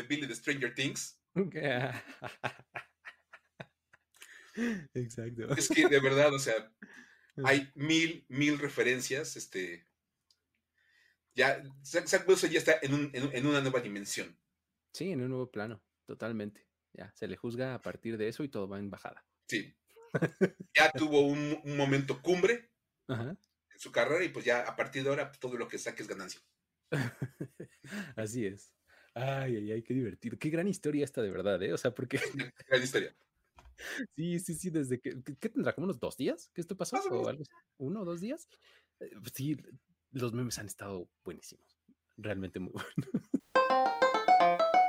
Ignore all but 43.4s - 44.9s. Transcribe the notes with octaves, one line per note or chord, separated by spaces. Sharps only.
C5
C4
A#4
C5
A4
F#5
F3
E5
F#5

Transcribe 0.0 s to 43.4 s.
Billy de Stranger Things. Exacto. Es que de verdad, o sea, hay mil, mil referencias. Este. Ya, Zach Wilson ya está en, en una nueva dimensión. Sí, en un nuevo plano, totalmente. Ya, se le juzga a partir de eso y todo va en bajada. Sí. Ya tuvo un, momento cumbre en su carrera y pues ya a partir de ahora pues, todo lo que saque es ganancia. Así es. Ay, ay, ay, qué divertido. Qué gran historia esta de verdad, ¿eh? O sea, porque... gran historia. Sí, sí, sí, desde que... ¿Qué tendrá? ¿Como unos dos días que esto pasó? ¿O algo ¿Uno o dos días? Eh, pues sí, los memes han estado buenísimos. Realmente muy buenos.